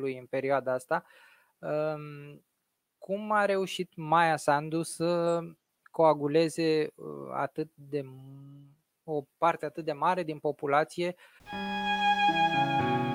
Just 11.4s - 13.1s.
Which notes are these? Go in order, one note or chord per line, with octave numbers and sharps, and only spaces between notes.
G3 G#5
E3
C#3
B2